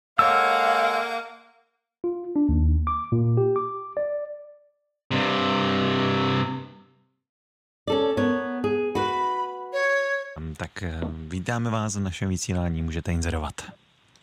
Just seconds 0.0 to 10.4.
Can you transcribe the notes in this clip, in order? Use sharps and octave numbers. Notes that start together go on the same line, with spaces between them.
G#3 A#3 A4 C#5 F5 F#5 G#5 E6
F4
D4
D#2
D6
A#2
G4
D6
D5
G2 C3
C#4 A4 D5
B3 A#4 C#5
G#4
F#4 B4 B5
C#5